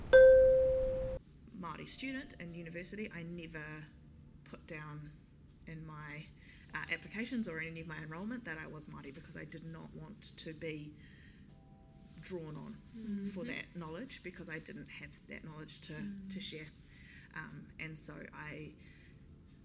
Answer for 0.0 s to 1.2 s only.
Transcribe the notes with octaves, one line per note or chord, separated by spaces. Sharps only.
C5